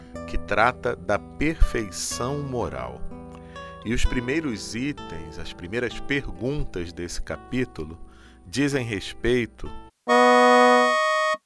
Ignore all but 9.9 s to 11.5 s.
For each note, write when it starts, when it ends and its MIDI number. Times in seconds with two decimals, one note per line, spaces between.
10.09 10.91 59
10.09 11.33 75
10.09 11.33 85